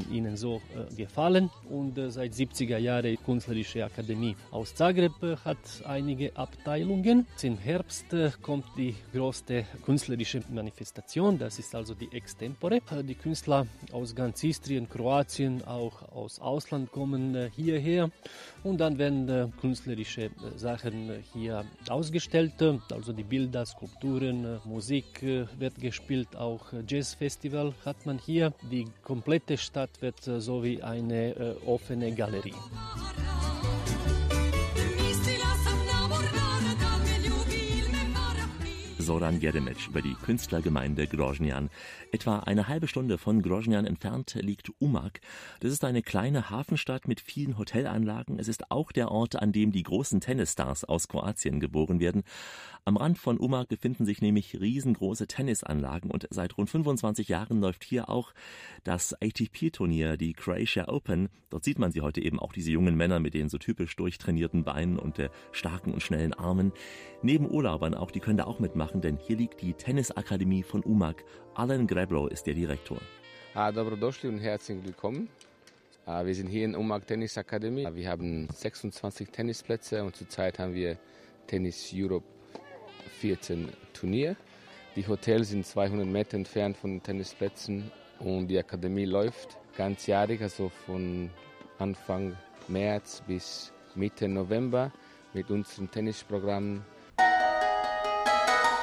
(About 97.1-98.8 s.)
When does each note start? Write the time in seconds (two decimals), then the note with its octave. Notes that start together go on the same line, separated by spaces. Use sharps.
97.18 E4 F#5 A#5
97.40 D#5
97.61 G#4
97.84 D#5
98.04 G#4
98.26 D#5 E5 G#5
98.47 B4 D#5 F#5
98.64 A#5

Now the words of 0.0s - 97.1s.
ihnen so äh, gefallen und äh, seit 70er Jahren Künstlerische Akademie aus Zagreb hat einige Abteilungen. Im Herbst kommt die größte künstlerische Manifestation, das ist also die Extempore. Die Künstler aus ganz Istrien, Kroatien, auch aus Ausland kommen äh, hierher und dann werden äh, künstlerische äh, Sachen hier ausgestellt, also die Bilder, Skulpturen, Musik wird gespielt, auch Jazzfestival hat man hier. Die komplette Stadt wird so wie eine offene Galerie. Soran Jedemic über die Künstlergemeinde Groznian. Etwa eine halbe Stunde von Groznian entfernt liegt Umag. Das ist eine kleine Hafenstadt mit vielen Hotelanlagen. Es ist auch der Ort, an dem die großen Tennisstars aus Kroatien geboren werden. Am Rand von Umag befinden sich nämlich riesengroße Tennisanlagen und seit rund 25 Jahren läuft hier auch das ATP-Turnier, die Croatia Open. Dort sieht man sie heute eben auch diese jungen Männer mit den so typisch durchtrainierten Beinen und der starken und schnellen Armen. Neben Urlaubern auch, die können da auch mitmachen machen, denn hier liegt die Tennisakademie von Umag. Alan Greblow ist der Direktor. Ah, dobrodošli und herzlich willkommen. Ah, wir sind hier in Umag Tennisakademie. Ah, wir haben 26 Tennisplätze und zurzeit haben wir Tennis Europe 14 Turnier. Die Hotels sind 200 Meter entfernt von den Tennisplätzen und die Akademie läuft ganzjährig, also von Anfang März bis Mitte November mit unserem Tennisprogramm